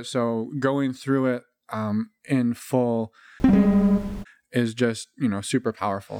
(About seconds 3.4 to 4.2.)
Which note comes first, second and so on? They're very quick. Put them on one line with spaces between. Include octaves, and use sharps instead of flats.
C4 G3 G#3